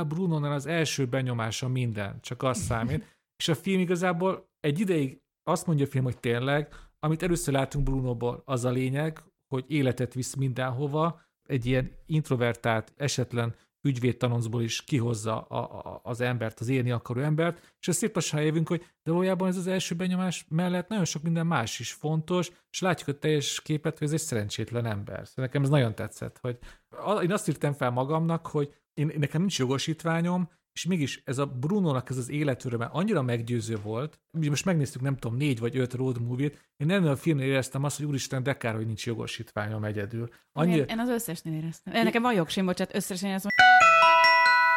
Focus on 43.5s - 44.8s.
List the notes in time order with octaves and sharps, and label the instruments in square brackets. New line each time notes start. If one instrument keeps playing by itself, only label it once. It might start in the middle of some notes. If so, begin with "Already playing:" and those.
Already playing: [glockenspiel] B6
[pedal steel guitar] F#5 [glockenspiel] F#6
[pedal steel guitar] E5 [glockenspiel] D#7
[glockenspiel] B5
B6
F#6